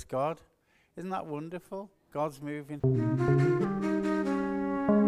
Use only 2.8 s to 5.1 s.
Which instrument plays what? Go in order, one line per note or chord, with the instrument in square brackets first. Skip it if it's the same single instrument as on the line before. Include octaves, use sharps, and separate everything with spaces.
[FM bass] C3
[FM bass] A#2 [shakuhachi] D#4
[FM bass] C3
[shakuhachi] F4
[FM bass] C#3
[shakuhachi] F4
[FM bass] D#3
[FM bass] G3 [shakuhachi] G4 A4
[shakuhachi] D#4
D#4
C#4
[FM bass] G#3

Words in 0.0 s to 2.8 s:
God! Isn't that wonderful? God's moving